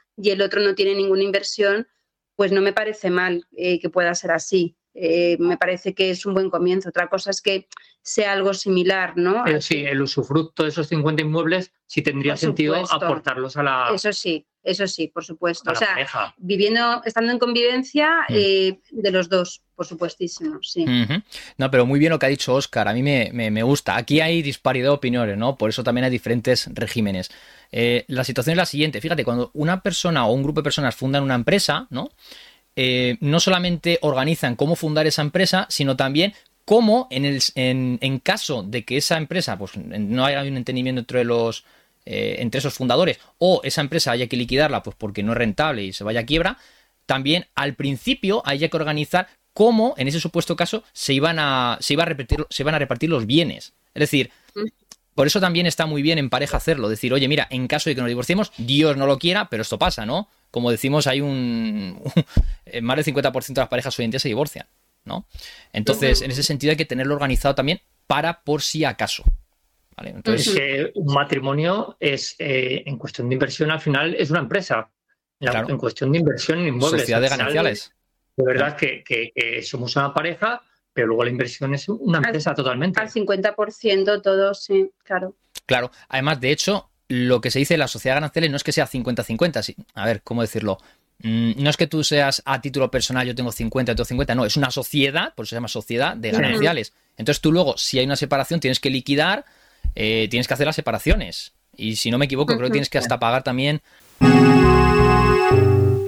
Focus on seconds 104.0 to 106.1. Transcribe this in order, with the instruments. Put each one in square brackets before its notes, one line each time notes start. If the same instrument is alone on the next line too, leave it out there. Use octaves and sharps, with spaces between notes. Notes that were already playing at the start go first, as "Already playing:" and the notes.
[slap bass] B2 D3 [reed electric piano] E3 B3 [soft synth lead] C4 [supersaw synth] F#4 G#4 E7
[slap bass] C2 [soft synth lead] C6
[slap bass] B1 [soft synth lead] C6
[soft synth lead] G2 [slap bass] B2 [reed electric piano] G4